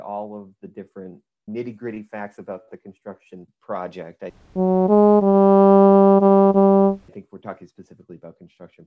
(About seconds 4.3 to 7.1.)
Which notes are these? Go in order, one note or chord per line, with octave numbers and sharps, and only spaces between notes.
F#3
G#3
G3
G3
G3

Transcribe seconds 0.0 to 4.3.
all of the different nitty gritty facts about the construction project. I